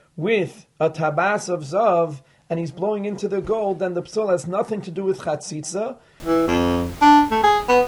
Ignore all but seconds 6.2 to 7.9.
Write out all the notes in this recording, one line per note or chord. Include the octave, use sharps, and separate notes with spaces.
E3
F2
D4
A3
G#4
B3